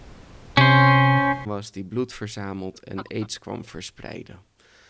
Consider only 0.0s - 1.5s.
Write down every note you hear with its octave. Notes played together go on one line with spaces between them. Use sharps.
C3 C#4 C5